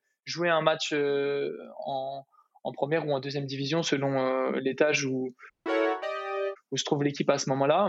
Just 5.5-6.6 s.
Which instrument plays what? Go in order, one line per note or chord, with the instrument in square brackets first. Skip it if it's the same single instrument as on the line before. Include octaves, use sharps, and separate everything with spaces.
[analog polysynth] E4 F#4 A4 A#4 C#5 F#5
G4 D5 D#5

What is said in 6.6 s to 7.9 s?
où, se trouve l'équipe à ce moment-là.